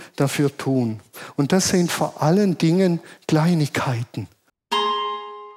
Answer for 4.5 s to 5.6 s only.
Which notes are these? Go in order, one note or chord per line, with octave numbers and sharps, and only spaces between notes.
G#4 A#5 C6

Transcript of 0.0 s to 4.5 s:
dafür tun. Und das sind vor allen Dingen Kleinigkeiten.